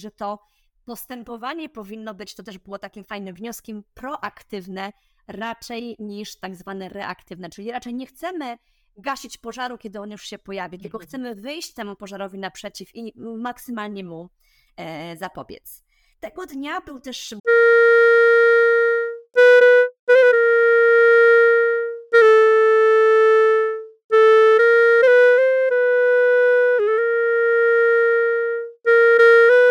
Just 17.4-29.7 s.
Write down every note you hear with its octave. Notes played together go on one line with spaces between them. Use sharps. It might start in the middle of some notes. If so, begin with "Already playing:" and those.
A#4
B4
B4
B4
C5
B4
A#4
A#4
A4
A4
A#4
C5
B4
C5
B4
G#4
A4
A#4
A#4
A#4
B4